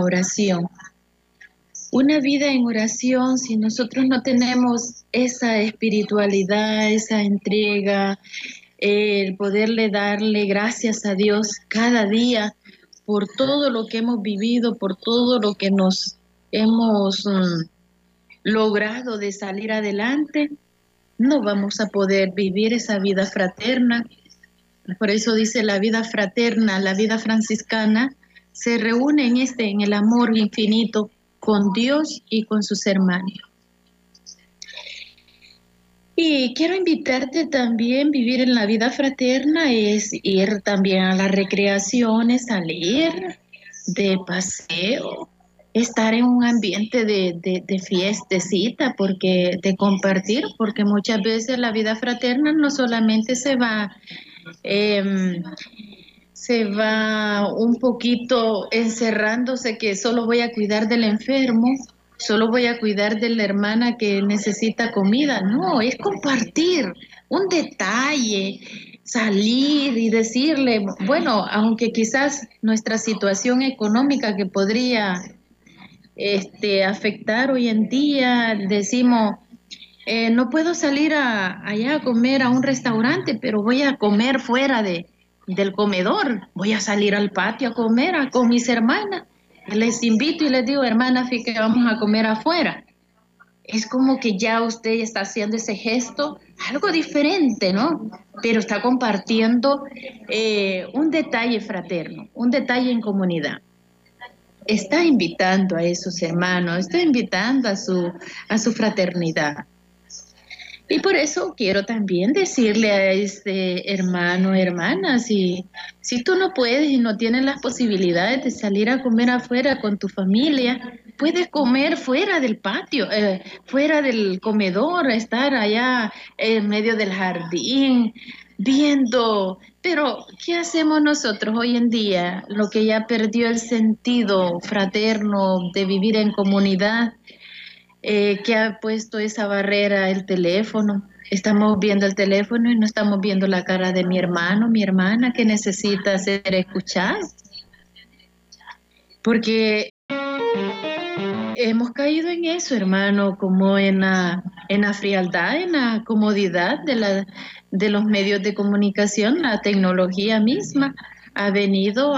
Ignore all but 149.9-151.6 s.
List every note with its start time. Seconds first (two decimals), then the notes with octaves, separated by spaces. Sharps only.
150.11 C#4
150.40 A#4
150.55 G3
150.68 A4
150.84 D#4
150.98 F4
151.18 G3
151.33 A2